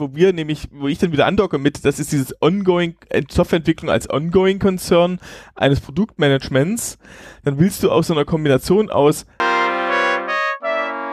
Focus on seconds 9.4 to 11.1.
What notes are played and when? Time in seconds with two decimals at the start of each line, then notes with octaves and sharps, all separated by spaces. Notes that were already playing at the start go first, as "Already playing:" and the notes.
Already playing: G3 C4 F4 A#4 C5
9.88 B4 C#5
10.25 C#5 D#5
10.61 A#3 C#4 E4 D5 E5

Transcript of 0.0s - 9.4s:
wo wir nämlich, wo ich dann wieder andocke mit, das ist dieses Ongoing, äh, Softwareentwicklung als Ongoing Concern eines Produktmanagements, dann willst du aus so einer Kombination aus,